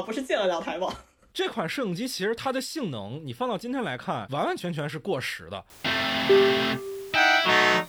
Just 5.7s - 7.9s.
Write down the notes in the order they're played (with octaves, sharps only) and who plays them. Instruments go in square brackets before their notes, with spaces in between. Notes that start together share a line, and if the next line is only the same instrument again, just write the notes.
[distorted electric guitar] C3 A3
[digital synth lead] G4
[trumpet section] D#4 F#5 G5 [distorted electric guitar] E4 [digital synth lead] D7
[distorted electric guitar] F#3 B3 [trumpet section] A3 D#4 F#4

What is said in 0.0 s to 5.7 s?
不是借了两台吗？这款摄影机其实它的性能，你放到今天来看，完完全全是过时的。